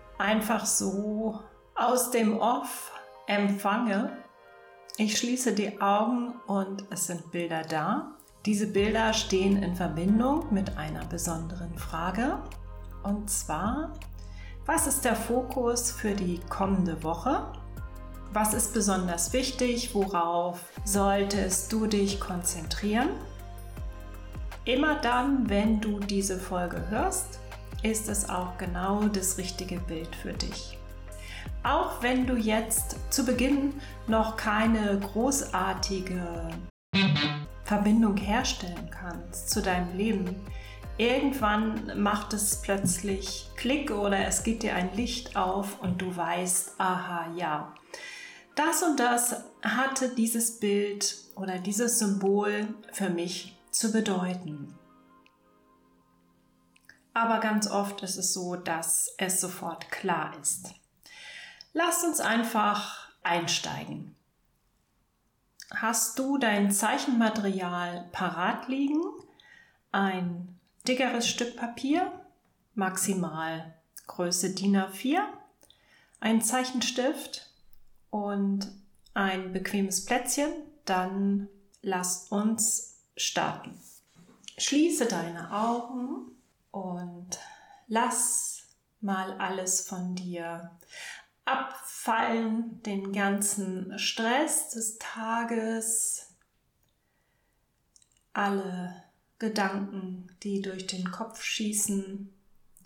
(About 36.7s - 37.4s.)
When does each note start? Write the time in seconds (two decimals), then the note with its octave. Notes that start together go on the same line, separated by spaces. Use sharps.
36.94 G3
37.15 D3